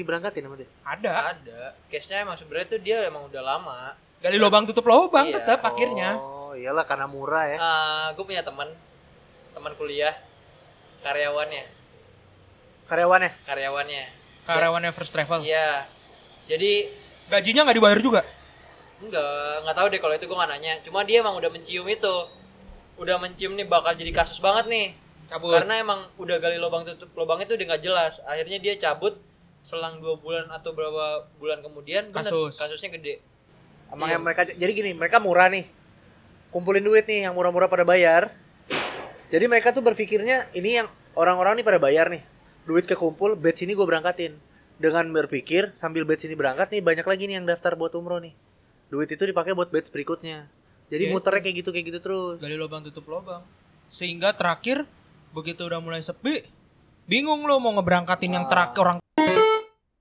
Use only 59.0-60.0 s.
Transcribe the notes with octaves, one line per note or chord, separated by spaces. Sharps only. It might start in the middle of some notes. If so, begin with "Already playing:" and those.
D#4
F#3
A4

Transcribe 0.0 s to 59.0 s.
diberangkatin sama dia Ada. Ada. Case-nya emang sebenarnya tuh dia emang udah lama. Gali lubang tutup lubang Iya. tetap akhirnya. oh iyalah karena murah ya gue punya teman teman kuliah karyawannya karyawannya karyawannya Karyawannya first travel. iya jadi Gajinya nggak dibayar juga. enggak nggak tahu deh kalau itu gue nggak nanya cuma dia emang udah mencium itu udah mencium nih bakal jadi kasus banget nih Cabut. karena emang udah gali lubang tutup lubang itu udah nggak jelas akhirnya dia cabut selang dua bulan atau berapa bulan kemudian bener, Kasus. kasusnya gede Emang Iya. yang mereka jadi gini, mereka murah nih. Kumpulin duit nih yang murah-murah pada bayar. Jadi mereka tuh berpikirnya ini yang orang-orang nih pada bayar nih. Duit kekumpul, batch ini gue berangkatin. Dengan berpikir sambil batch ini berangkat nih banyak lagi nih yang daftar buat umroh nih. Duit itu dipakai buat batch berikutnya. Jadi Oke. muternya kayak gitu kayak gitu terus. gali lubang tutup lubang sehingga terakhir begitu udah mulai sepi bingung lo mau ngeberangkatin yang terakhir orang